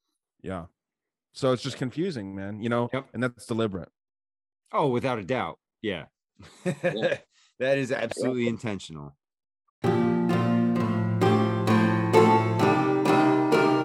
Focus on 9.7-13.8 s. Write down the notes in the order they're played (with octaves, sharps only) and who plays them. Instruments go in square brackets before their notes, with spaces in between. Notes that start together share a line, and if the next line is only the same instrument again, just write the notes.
[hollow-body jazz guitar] A#2 F3 G4
A#2 F3 F4
A2 F3
A2 F3 G4
A2 F3
A2 F3 A4
C3 D#3 G3
C3 D#3 G3
C3 D#3 G3 A#4